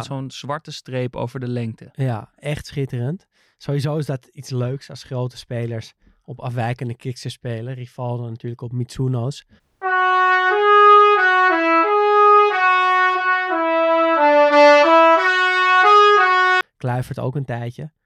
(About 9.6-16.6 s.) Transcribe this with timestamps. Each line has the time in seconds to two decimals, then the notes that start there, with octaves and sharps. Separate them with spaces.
9.84 F#4
10.51 G#4
11.17 F#4
11.50 E4
11.84 G#4
12.51 F#4
13.17 F#4
13.50 E4
14.17 D4
14.50 D4
14.83 E4
15.17 F#4
15.84 G#4
16.17 F#4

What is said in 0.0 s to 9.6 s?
met zo'n zwarte streep over de lengte. Ja, echt schitterend. Sowieso is dat iets leuks als grote spelers op afwijkende kicks spelen. Rivaldo natuurlijk op Mitsuno's.